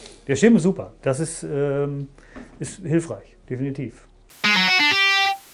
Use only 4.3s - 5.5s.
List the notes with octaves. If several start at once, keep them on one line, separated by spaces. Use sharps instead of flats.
G#3
F#3
F#4
D4
G4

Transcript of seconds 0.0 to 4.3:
Der Schirm ist super, das ist, ähm, ist hilfreich, definitiv.